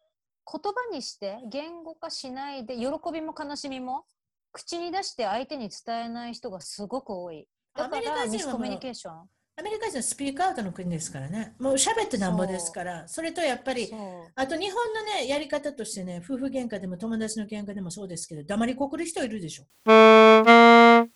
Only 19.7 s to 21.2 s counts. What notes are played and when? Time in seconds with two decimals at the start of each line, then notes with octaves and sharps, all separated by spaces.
19.88 A3
20.46 A#3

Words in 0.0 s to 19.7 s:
言葉にして言語化しないで、喜びも悲しみも、口に出して相手に伝えない人がすごく多い。だかアメリカら、ミスコミュニケーション。アメリカ人はスピークアウトの国ですからね。もう喋ってなんぼですから。それとやっぱり、そう。あと日本のね、やり方としてね、夫婦喧嘩でも友達の喧嘩でもそうですけど、黙りこくる人いるでしょ。